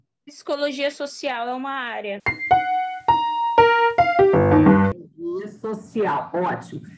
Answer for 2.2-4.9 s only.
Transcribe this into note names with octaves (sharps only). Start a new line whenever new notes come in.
C7
F#5
A#5
A#4
F5
G4
G1
D#2
G2